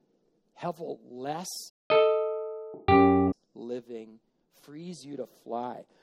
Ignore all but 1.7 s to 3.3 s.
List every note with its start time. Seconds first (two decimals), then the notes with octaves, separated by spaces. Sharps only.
1.90 A4 D#5
2.88 F#2 G4